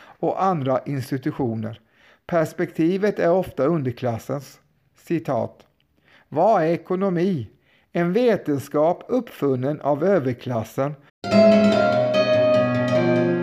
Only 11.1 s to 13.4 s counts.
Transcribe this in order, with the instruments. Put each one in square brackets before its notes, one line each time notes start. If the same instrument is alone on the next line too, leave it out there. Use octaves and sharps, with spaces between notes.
[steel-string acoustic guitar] F5
G#3 E5
C#4 E5
E5
B2 F5
B2
C#4 D#5
B2
C#4
B2
D#5
F3 D5
C#4